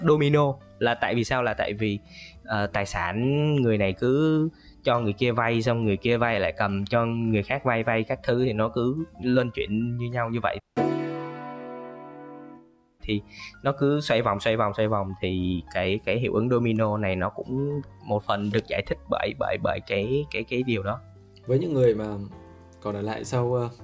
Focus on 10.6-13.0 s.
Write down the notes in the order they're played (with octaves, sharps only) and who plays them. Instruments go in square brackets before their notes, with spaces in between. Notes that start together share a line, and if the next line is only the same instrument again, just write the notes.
[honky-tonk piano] D3 B3 E4 F#4